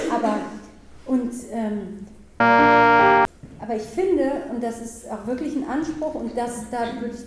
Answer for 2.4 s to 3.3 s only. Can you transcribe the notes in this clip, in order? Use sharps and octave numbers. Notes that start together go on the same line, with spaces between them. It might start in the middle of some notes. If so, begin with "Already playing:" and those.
Already playing: A#2 G3 A#3
D4
G4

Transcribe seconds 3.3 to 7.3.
aber ich finde, und das ist auch wirklich ein Anspruch, und das, da würde ich